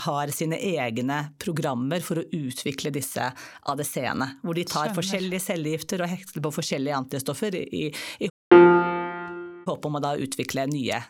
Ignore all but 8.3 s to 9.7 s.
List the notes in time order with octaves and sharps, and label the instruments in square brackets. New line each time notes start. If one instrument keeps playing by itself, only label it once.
[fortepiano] F3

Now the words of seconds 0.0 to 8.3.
har sine egne programmer for å utvikle disse ADC-ene. Hvor de tar Skjønner. forskjellige cellegifter og hekter på forskjellige antistoffer i, i